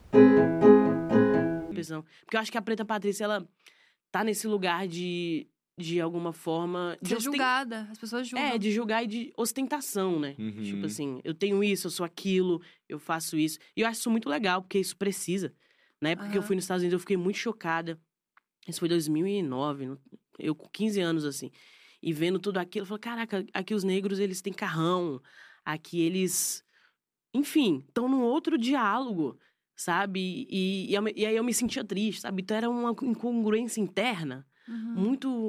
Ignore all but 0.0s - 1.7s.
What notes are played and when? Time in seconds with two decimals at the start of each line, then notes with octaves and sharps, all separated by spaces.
0.13 G#3 C4 G#4 B4
0.37 E3
0.61 G#3 C4 G#4 B4
0.85 E3
1.09 G#3 C4 G#4 B4
1.34 E3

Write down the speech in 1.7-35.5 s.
impressão. Porque eu acho que a Preta Patrícia, ela tá nesse lugar de, de alguma forma. De Ser osten- julgada. As pessoas julgam. É, de julgar e de ostentação, né? Uhum. Tipo assim, eu tenho isso, eu sou aquilo, eu faço isso. E eu acho isso muito legal, porque isso precisa. Na época que eu fui nos Estados Unidos, eu fiquei muito chocada. Isso foi 2009, no- eu com 15 anos, assim. E vendo tudo aquilo, eu falei, caraca, aqui os negros, eles têm carrão. Aqui eles, enfim, estão num outro diálogo, sabe? E, e, eu e aí eu me sentia triste, sabe? Então era uma incongruência interna muito,